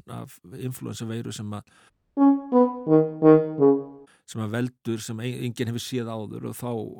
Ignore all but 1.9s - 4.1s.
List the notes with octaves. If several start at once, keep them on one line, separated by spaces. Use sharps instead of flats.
C#4
B3
D#3
D#3
C#3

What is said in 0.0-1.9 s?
af influensa veiru sem að